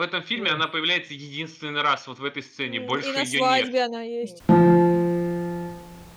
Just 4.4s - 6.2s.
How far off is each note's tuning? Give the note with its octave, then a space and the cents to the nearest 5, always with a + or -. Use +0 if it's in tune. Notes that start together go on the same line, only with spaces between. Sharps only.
F3 -15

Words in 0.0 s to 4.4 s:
В этом фильме Да. она появляется единственный раз вот в этой сцене. Больше И на ее свадьбе нет. она есть Да.